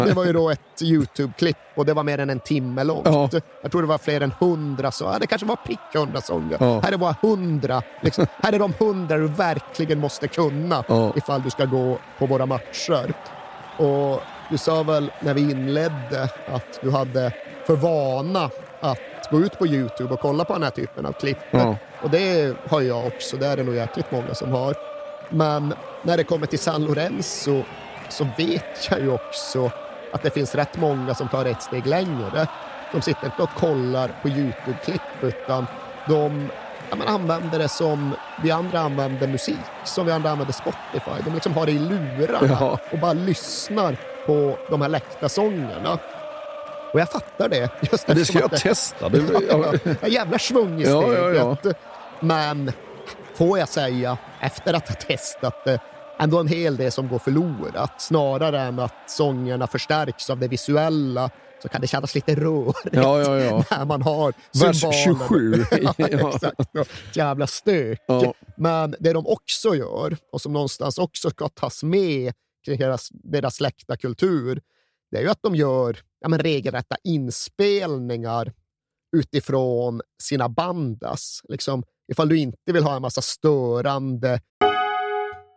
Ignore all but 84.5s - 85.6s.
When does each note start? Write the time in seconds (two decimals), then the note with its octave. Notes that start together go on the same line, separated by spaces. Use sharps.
84.61 G#4 F#5 D#6